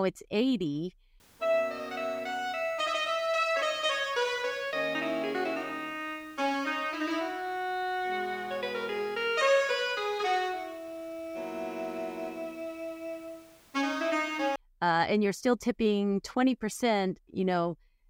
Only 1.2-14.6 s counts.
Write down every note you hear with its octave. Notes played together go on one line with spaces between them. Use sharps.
B2 A#3 C#4 E5
D#5
F#5
E5
E5
F#5
E5
D#5
E5
D#5
E5
E5
C#5
D#5
D#5
C#5
B4
C#5
D#2 D#3 A#3 C#4 D#5
D#4
E4
G#4
F#4
E4
D#4
C#4
D#4
E4
D#4
E4
F#4
E2 B2 G#3
C#5
B4
A#4
G#4
A#4
D#5
C#5
B4
G#4
G#4
F#4
E4
A#2 F#3 B3
C#4
D#4
E4
D#4
C#4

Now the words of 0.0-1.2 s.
it's 80,